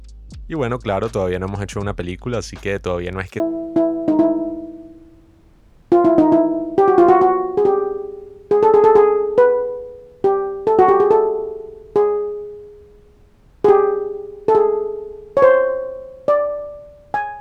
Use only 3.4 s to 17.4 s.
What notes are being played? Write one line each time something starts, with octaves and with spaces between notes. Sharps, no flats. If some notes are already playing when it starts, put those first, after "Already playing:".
Already playing: E4
E4
D#4
E4
F4
E4
D#4
E4
G4
F#4
F4
F#4
F#4
G#4
G4
G#4
A4
G#4
A4
G#4
B4
G4
A4
F#4
G4
G#4
A4
G#4
G#4
G4
A4
G#4
C#5
C5
D5
G#5